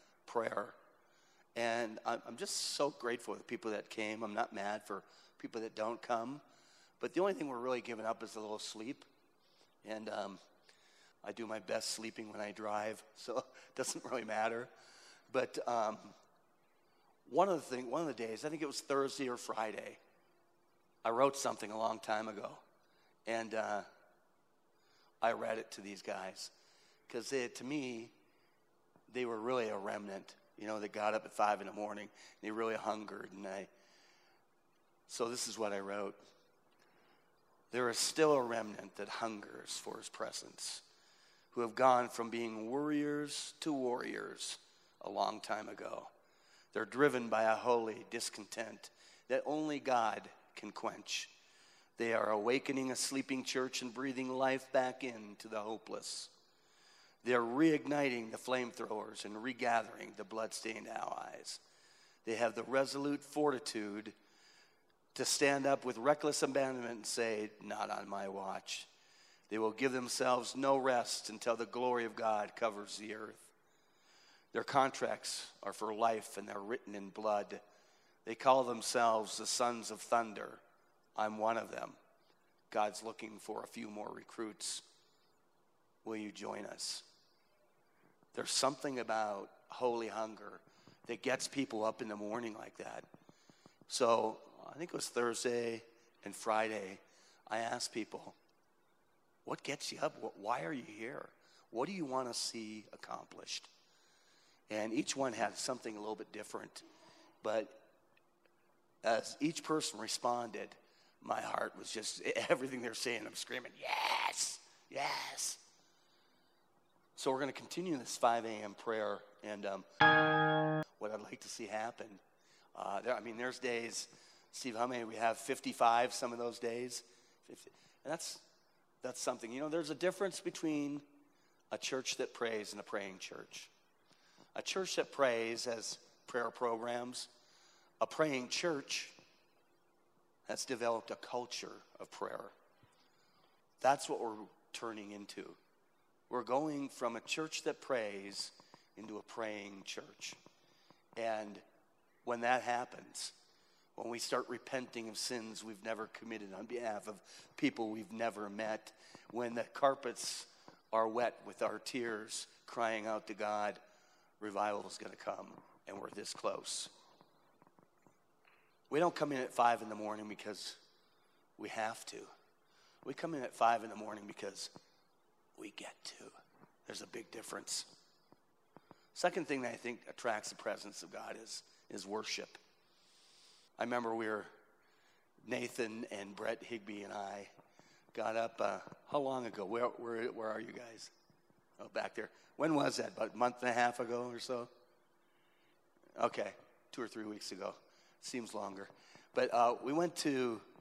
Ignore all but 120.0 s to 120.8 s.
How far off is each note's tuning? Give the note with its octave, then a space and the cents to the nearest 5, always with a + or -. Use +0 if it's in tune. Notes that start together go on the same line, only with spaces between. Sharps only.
D#3 +0 G#5 +0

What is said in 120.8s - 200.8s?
what I'd like to see happen. Uh, there, I mean, there's days, Steve, how many we have? 55 some of those days? 50, and that's, that's something. You know, there's a difference between a church that prays and a praying church. A church that prays has prayer programs. A praying church that's developed a culture of prayer. That's what we're turning into. We're going from a church that prays into a praying church. And when that happens, when we start repenting of sins we've never committed on behalf of people we've never met, when the carpets are wet with our tears crying out to God, revival is going to come. and we're this close. We don't come in at five in the morning because we have to. We come in at five in the morning because we get to. There's a big difference. Second thing that I think attracts the presence of God is, is worship. I remember we were, Nathan and Brett Higby and I got up, uh, how long ago? Where, where, where are you guys? Oh, back there. When was that? About a month and a half ago or so? Okay, two or three weeks ago. Seems longer. But uh, we went to